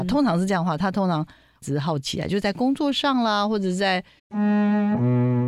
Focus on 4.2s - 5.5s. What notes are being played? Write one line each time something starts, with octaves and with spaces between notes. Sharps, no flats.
G#3
B2